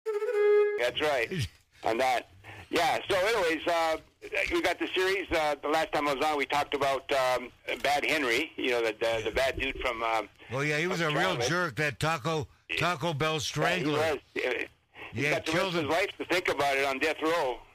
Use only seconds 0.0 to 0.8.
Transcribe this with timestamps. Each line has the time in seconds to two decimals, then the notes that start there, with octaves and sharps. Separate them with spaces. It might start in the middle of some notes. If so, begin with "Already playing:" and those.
0.06 A4
0.13 G#4
0.20 A4
0.26 B4
0.33 G#4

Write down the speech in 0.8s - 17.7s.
That's right. on that. Yeah. So, anyways, uh, we got the series. Uh, the last time I was on, we talked about um, Bad Henry. You know, the the, the bad dude from. Um, Well, yeah, he was a real jerk, that Taco Taco Bell Strangler. He was. He Yeah, got the rest of his life to think about it on death row